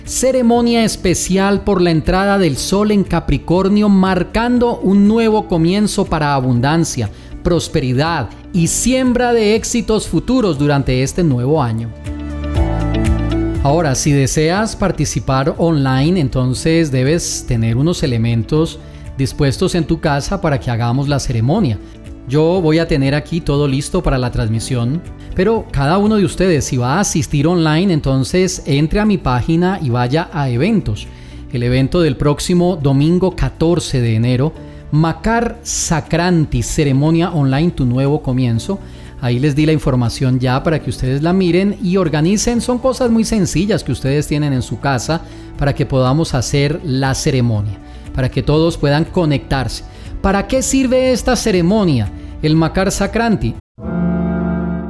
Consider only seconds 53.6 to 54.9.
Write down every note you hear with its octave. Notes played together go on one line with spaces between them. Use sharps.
D2 F3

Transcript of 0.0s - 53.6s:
Ceremonia especial por la entrada del sol en Capricornio marcando un nuevo comienzo para abundancia, prosperidad y siembra de éxitos futuros durante este nuevo año. Ahora, si deseas participar online, entonces debes tener unos elementos dispuestos en tu casa para que hagamos la ceremonia. Yo voy a tener aquí todo listo para la transmisión, pero cada uno de ustedes si va a asistir online, entonces entre a mi página y vaya a eventos. El evento del próximo domingo 14 de enero, Macar Sacranti, ceremonia online, tu nuevo comienzo. Ahí les di la información ya para que ustedes la miren y organicen. Son cosas muy sencillas que ustedes tienen en su casa para que podamos hacer la ceremonia para que todos puedan conectarse. ¿Para qué sirve esta ceremonia? El Makar Sakranti.